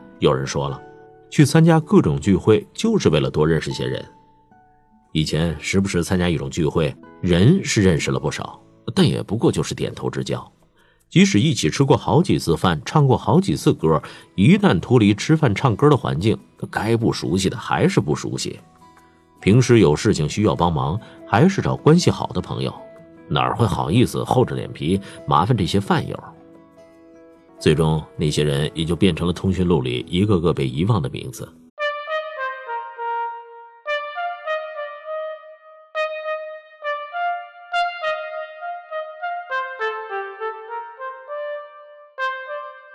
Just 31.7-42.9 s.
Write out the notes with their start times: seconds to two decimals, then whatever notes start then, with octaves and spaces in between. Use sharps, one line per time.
31.80 D5
32.09 D#5
32.38 C5
32.68 A#4
32.98 A#4
33.87 D5
34.17 F5
34.46 D#5
34.76 D5
35.06 D#5
35.95 D#5
36.25 D#5
36.83 D5
37.14 F5
37.73 F5
38.03 D#5
38.33 D#5
38.62 F5
38.91 D#5
39.22 F5
39.51 C5
39.80 A4
40.11 G4
40.40 A4
40.69 A#4
41.00 C5
41.29 D5
42.18 C5
42.49 D5